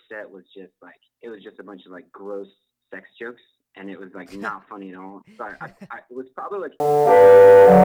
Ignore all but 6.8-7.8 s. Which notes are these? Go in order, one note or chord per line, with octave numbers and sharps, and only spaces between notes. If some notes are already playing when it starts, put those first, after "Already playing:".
Already playing: D3
A#3 D4 G4 B4
D3 F#3